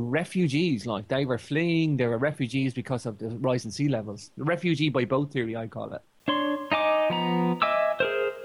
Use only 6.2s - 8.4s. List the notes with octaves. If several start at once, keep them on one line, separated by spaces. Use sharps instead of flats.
D4 C#5 C6
D#4 D#5 G#5 D6
F3 B3 A#5
D#5 E5 G#5 D6 E6
G#4 A#4 C5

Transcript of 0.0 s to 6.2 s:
refugees. Like they were fleeing, they were refugees because of the rising sea levels. The refugee by boat theory, I call it.